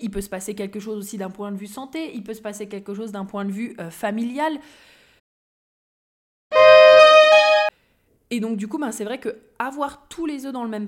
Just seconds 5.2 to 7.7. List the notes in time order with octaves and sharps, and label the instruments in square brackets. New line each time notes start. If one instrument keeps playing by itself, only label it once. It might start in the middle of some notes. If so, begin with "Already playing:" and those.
[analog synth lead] C5 [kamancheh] D#5
[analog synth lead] D#6
G#5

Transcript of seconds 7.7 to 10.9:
Et donc du coup, ben, c'est vrai que avoir tous les œufs dans le même